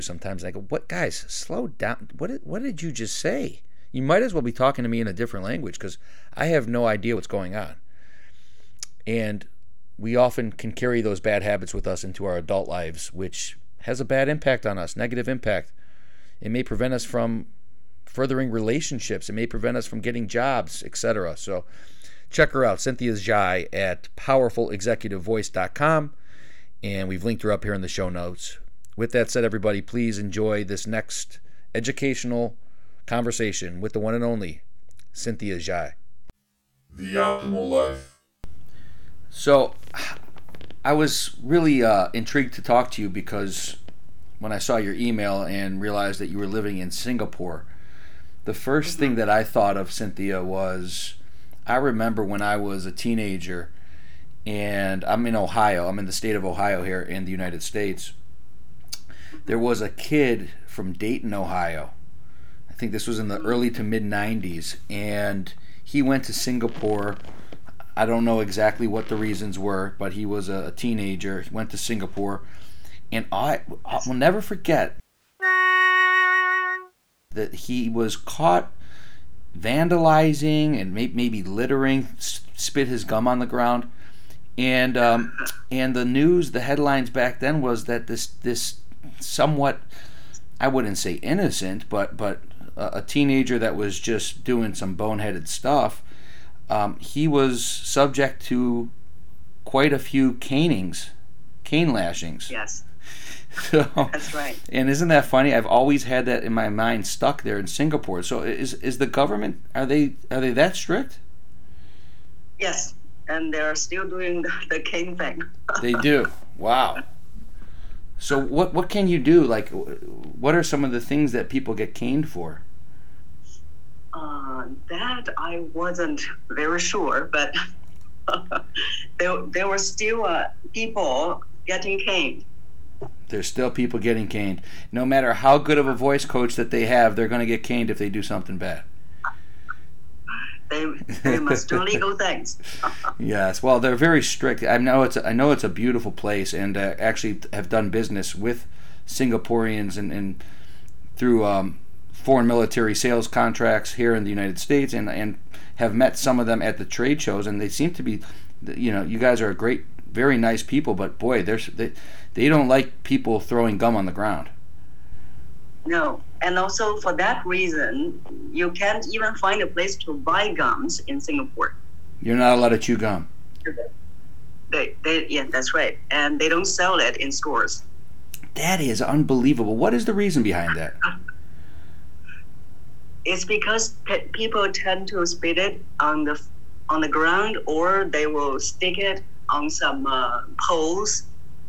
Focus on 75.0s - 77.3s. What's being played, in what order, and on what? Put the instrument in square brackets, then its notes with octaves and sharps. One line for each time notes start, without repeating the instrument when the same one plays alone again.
[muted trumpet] F#4 [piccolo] A#6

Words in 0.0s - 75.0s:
sometimes. I go, "What, guys? Slow down. What? Did, what did you just say? You might as well be talking to me in a different language because I have no idea what's going on." And we often can carry those bad habits with us into our adult lives, which has a bad impact on us, negative impact. It may prevent us from furthering relationships. It may prevent us from getting jobs, etc. So check her out, Cynthia Zhai at powerfulexecutivevoice.com. And we've linked her up here in the show notes. With that said, everybody, please enjoy this next educational conversation with the one and only Cynthia Zhai. The Optimal Life. So, I was really uh, intrigued to talk to you because when I saw your email and realized that you were living in Singapore, the 1st thing that I thought of, Cynthia, was I remember when I was a teenager and I'm in Ohio, I'm in the state of Ohio here in the United States. There was a kid from Dayton, Ohio. I think this was in the early to mid 90s, and he went to Singapore. I don't know exactly what the reasons were, but he was a, teenager. He went to Singapore, and I, I will never forget